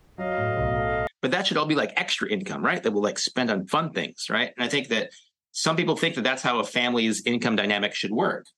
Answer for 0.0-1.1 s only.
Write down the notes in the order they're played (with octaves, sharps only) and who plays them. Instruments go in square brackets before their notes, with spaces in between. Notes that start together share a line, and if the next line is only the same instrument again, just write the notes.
[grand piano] F#3 [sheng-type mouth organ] D#5 F5
[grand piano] A2
B1
A3